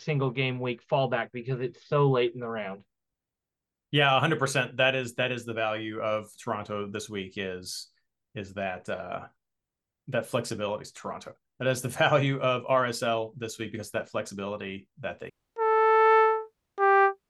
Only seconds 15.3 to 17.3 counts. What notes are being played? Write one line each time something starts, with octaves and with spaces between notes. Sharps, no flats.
A4
G4